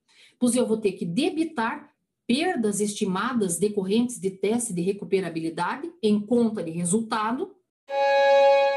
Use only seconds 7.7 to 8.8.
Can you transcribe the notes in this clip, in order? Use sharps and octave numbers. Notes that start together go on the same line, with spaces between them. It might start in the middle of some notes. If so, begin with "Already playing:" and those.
C#5 G#5